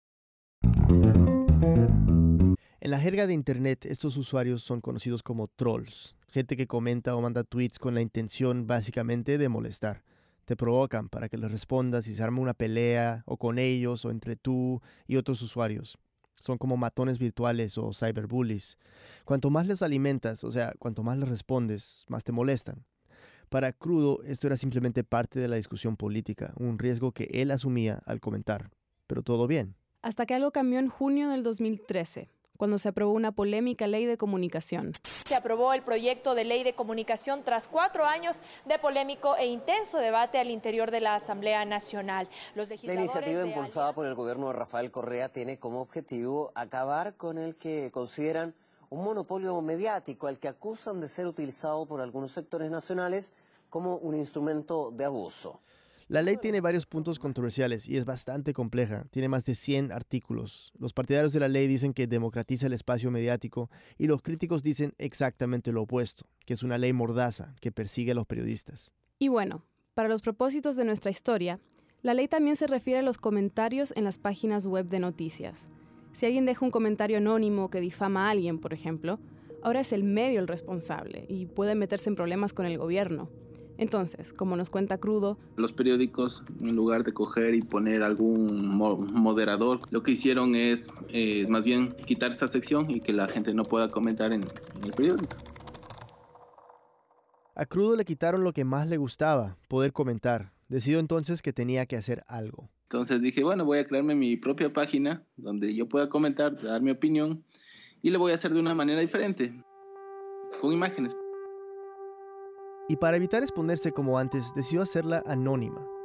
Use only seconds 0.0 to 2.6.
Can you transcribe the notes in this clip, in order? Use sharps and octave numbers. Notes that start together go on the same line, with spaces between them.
A#1
D1
F2
A2
F2
C4
D#2
E3
A#2
G#1
E2
F#2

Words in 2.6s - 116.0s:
En la jerga de Internet, estos usuarios son conocidos como trolls, gente que comenta o manda tweets con la intención básicamente de molestar. Te provocan para que les respondas y se arma una pelea o con ellos o entre tú y otros usuarios. Son como matones virtuales o cyberbullies. Cuanto más les alimentas, o sea, cuanto más les respondes, más te molestan. Para Crudo, esto era simplemente parte de la discusión política, un riesgo que él asumía al comentar. Pero todo bien. Hasta que algo cambió en junio del 2013 cuando se aprobó una polémica ley de comunicación. Se aprobó el proyecto de ley de comunicación tras cuatro años de polémico e intenso debate al interior de la Asamblea Nacional. la iniciativa impulsada por el gobierno de Rafael Correa tiene como objetivo acabar con el que consideran un monopolio mediático al que acusan de ser utilizado por algunos sectores nacionales como un instrumento de abuso. La ley tiene varios puntos controversiales y es bastante compleja. Tiene más de 100 artículos. Los partidarios de la ley dicen que democratiza el espacio mediático y los críticos dicen exactamente lo opuesto, que es una ley mordaza que persigue a los periodistas. Y bueno, para los propósitos de nuestra historia, la ley también se refiere a los comentarios en las páginas web de noticias. Si alguien deja un comentario anónimo que difama a alguien, por ejemplo, ahora es el medio el responsable y puede meterse en problemas con el gobierno. Entonces, como nos cuenta Crudo, los periódicos, en lugar de coger y poner algún moderador, lo que hicieron es eh, más bien quitar esta sección y que la gente no pueda comentar en, el periódico. A Crudo le quitaron lo que más le gustaba, poder comentar. Decidió entonces que tenía que hacer algo. Entonces dije, bueno, voy a crearme mi propia página donde yo pueda comentar, dar mi opinión y lo voy a hacer de una manera diferente, con imágenes. Y para evitar exponerse como antes, decidió hacerla anónima.